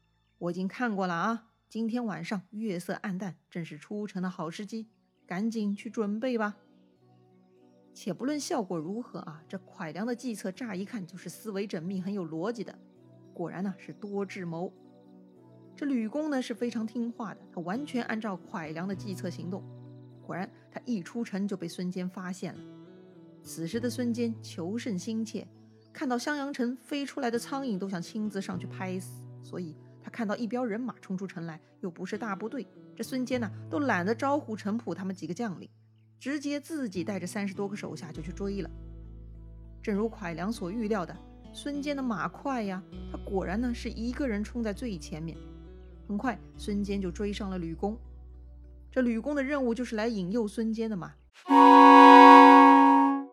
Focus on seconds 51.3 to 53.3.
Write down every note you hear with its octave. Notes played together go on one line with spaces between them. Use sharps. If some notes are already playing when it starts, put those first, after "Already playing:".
C#4 F#4 B4 A#5